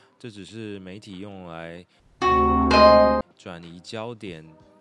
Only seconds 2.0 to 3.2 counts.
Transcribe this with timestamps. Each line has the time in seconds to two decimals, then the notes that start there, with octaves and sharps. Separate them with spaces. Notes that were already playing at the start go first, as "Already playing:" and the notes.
2.22 D2 C3 F#4
2.71 G#3 C5 D#5